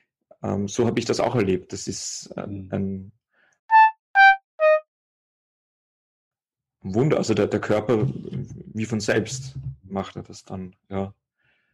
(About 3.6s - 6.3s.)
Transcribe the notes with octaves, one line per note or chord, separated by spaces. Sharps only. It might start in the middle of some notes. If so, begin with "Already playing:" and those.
A5
G5
D#5